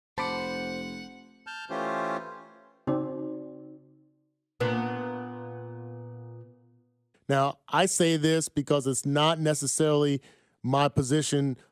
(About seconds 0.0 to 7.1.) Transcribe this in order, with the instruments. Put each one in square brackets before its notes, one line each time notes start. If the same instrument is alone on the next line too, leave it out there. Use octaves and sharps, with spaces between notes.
[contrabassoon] F1 [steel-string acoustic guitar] C5 [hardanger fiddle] F#5 [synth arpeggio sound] A5 B5 D6
[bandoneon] A5 F6 G6
E3 A3 C#4 F4 G4 C5
[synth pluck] C#3 D5 [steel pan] C4 [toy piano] D#4 F#4
[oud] A#2 B3 D4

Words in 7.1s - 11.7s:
Now, I say this because it's not necessarily my position.